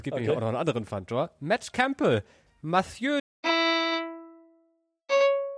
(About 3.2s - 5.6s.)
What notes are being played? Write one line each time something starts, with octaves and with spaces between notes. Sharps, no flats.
E4
C#5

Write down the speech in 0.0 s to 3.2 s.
gibt nämlich Okay. auch noch einen anderen Fantor. Matt Campbell, Mathieu